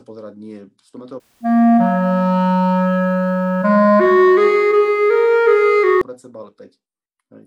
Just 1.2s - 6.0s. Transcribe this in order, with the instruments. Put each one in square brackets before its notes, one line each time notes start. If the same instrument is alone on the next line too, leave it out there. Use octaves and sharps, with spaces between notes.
[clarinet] A#3
F#3
G#3
F#4
G#4
G#4
A#4
G#4
F#4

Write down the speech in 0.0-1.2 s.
pozerať nie 100 metrov